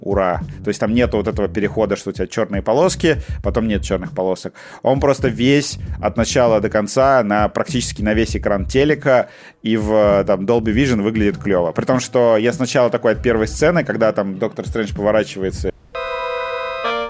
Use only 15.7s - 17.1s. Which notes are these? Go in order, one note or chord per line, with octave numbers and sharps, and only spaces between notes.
B4 C5 E5 D#6
A#3 D5